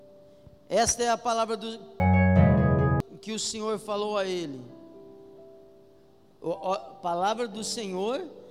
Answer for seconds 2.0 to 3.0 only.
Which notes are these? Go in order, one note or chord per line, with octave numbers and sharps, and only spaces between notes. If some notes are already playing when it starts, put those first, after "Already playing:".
Already playing: F#2 F#3 C#4 F#5 G#5
C#5
E1 E2 C#3 G#3 C#4 B4
G#4
G#4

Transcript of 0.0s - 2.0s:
Esta é a palavra do,